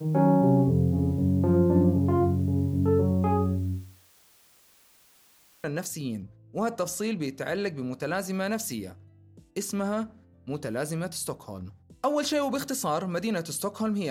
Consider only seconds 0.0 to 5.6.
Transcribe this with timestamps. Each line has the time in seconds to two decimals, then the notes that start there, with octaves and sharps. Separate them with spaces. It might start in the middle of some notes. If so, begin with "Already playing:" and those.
Already playing: D#3
0.15 F#3 C#4
0.41 C3
0.67 F2
0.93 C#3
1.18 F#2
1.43 F3
1.69 F#2 D4
1.95 C#3
2.08 F4
2.21 F#2
2.47 C#3
2.73 F#2
2.86 A4
2.99 F#3
3.24 F#2 G#4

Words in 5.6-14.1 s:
النفسيين وهالتفصيل بيتعلق بمتلازمة نفسية اسمها متلازمة ستوكهولم. أول شيء وباختصار مدينة ستوكهولم هي